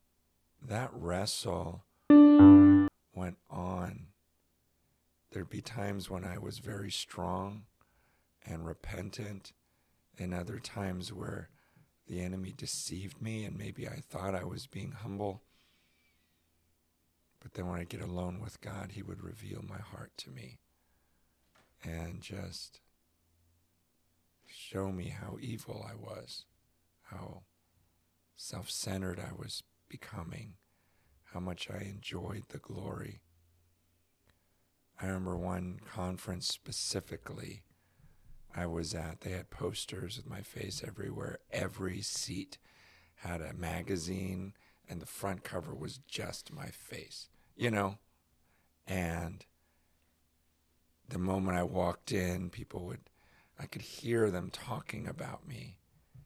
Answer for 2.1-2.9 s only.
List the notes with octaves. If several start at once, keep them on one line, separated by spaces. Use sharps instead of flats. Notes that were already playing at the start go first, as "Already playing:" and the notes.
Already playing: D4
G2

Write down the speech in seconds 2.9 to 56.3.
went on. There'd be times when I was very strong and repentant, and other times where the enemy deceived me and maybe I thought I was being humble. But then when I get alone with God, He would reveal my heart to me and just show me how evil I was, how self centered I was becoming, how much I enjoyed the glory. I remember one conference specifically I was at, they had posters with my face everywhere. Every seat had a magazine, and the front cover was just my face, you know? And the moment I walked in, people would, I could hear them talking about me.